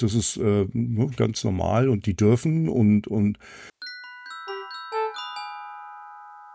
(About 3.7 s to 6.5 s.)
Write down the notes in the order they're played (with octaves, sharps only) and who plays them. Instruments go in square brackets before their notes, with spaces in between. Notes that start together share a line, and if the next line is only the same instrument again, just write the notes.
[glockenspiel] F#6 B6
B5
E6 G6
[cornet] G4 [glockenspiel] B5
[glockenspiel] E6 G6
[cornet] A4 [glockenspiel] G#5
[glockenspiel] B5 D#6 F#6
G#5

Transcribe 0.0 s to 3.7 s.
das ist äh, ne, ganz normal und die dürfen und, und